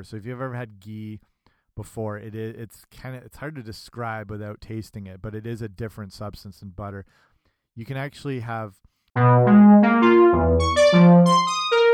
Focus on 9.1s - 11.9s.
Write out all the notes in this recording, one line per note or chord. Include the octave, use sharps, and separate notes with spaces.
B2
G#3
A#3
F4
E2
C#6
D5
F3
C6
D#6
A#4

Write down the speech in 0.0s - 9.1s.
So if you've ever had ghee before, it is it's kind of it's hard to describe without tasting it, but it is a different substance than butter. You can actually have